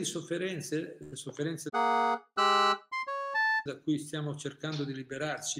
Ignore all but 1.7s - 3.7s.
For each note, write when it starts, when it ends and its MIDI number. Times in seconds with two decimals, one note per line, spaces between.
1.74 2.14 58
1.74 2.14 68
1.74 2.14 78
2.37 2.72 56
2.37 2.72 67
2.37 2.72 88
2.37 2.72 90
2.92 3.02 84
3.07 3.34 73
3.34 3.59 81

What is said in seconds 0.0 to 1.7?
sofferenze, le sofferenze